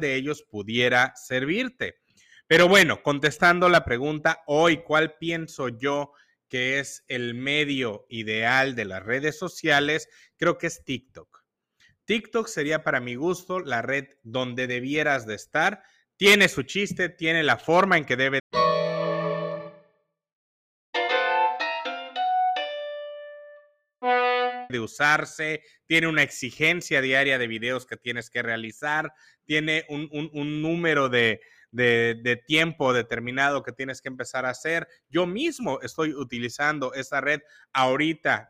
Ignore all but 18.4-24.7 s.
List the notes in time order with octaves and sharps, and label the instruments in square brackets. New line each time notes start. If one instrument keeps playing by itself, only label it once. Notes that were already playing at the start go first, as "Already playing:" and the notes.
[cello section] E3 A4 D5 [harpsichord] B4 D#5 C#6
[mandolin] F4 B4 D5 A#5
B3 F4 A4 C5
E5 G#5 A#5
C4 F5
F#5
D5
[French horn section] B3